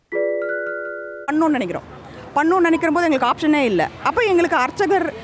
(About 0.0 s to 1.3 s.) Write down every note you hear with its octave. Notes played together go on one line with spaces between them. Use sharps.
F4 G#4 B4 D5 B6
F6
F#6
F6
F6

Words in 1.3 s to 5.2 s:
பண்ணணும்னு நினைக்கிறோம். பண்ணணும்னு நினைக்கிற போது எங்களுக்கு ஆப்ஷனே இல்லை. அப்போ எங்களுக்கு அர்ச்சகர்